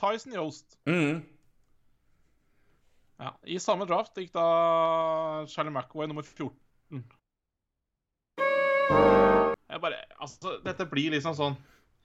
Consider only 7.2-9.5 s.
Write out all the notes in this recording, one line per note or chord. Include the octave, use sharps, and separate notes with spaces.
C#5 D5
G1 A3 D#4 G4 A#4